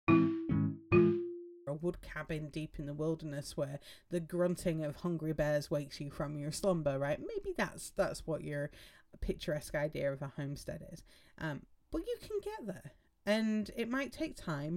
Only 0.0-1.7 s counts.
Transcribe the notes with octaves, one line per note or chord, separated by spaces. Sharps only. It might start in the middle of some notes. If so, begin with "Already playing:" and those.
A2 E3 G#3 C4 E4
G#2 D#3 G#3 C#4
A2 E3 G#3 F4